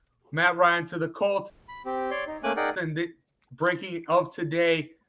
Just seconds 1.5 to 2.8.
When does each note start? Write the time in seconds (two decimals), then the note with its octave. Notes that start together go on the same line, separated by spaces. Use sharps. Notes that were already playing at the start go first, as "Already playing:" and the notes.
1.68 B5
1.86 C4 G4
2.11 C#5 D5 C6
2.27 D#4
2.44 A3 A#3 C#4 G#5 D6 F#6
2.56 D#4 G#4 A#4 D5 F#5 G5